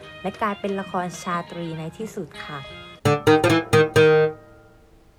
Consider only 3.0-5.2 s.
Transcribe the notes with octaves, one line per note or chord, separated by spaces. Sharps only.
D3
D#3
F3
E3
D#3
D#3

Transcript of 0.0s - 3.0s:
และกลายเป็นละครชาตรีในที่สุดค่ะ